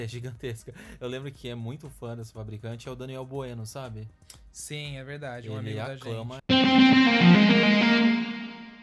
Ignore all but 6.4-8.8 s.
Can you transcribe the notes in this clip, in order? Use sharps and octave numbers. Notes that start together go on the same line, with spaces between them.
C4
C4
C4
C4
A#3
F3
G#3
A#3
G#3
A#3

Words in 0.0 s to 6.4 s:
é gigantesca. Eu lembro que é muito fã desse fabricante é o Daniel Bueno, sabe? Sim, é verdade. Um Ele amigo da aclama